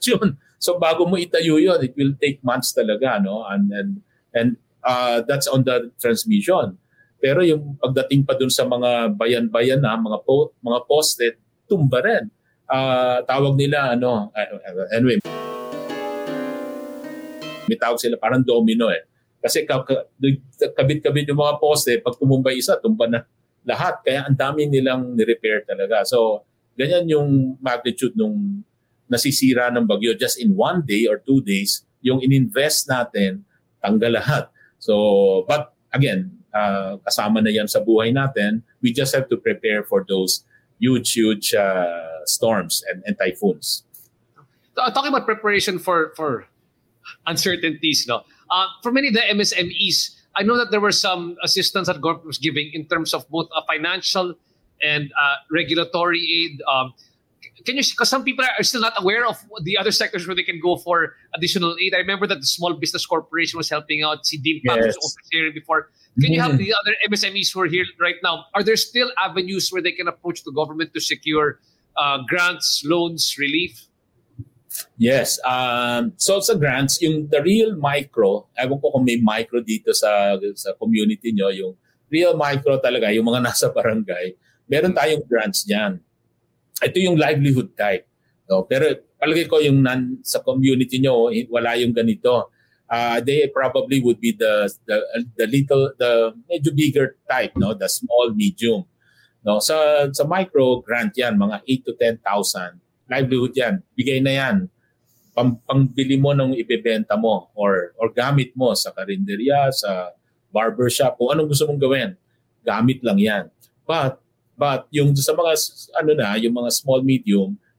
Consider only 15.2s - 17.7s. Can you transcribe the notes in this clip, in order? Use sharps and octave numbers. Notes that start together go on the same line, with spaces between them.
A3 B3 G4 D#5
D4
D4 G#4 A4
B3 C4 D4 F4
D#4
D#5 E5 C6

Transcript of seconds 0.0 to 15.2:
yun. So bago mo itayo yun, it will take months talaga, no? And and, and uh, that's on the transmission. Pero yung pagdating pa dun sa mga bayan-bayan na, mga po, mga poste, tumba rin. Ah, tawag nila, ano, uh, anyway,